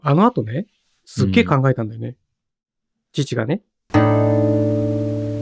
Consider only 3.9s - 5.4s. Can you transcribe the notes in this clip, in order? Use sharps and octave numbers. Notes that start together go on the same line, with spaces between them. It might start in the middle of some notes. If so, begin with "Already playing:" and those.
A2 D4 D#4 A4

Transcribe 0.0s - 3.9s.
あの後ね、すっげえ考えたんだよね。父がね、